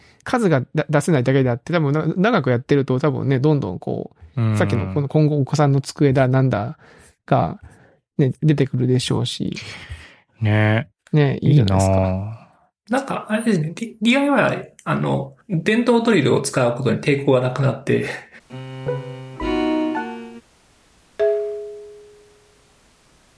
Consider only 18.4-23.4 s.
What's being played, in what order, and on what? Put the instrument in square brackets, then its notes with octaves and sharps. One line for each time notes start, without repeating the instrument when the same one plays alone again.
[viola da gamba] C3
[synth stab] C#3 B4
[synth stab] G#1 B5 [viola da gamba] B3 F4 F#4 [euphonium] D#4
[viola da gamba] A#3 [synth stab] F#5 A5
[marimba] G#4 E5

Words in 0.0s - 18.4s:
数がだ出せないだけであって、多分な長くやってると多分ね、どんどんこう、さっきのこの今後お子さんの机だなんだが、ね、出てくるでしょうし、ねね、いいないですか。ななんか、あれですね、D- DIY、あの、電動ドリルを使うことに抵抗がなくなって、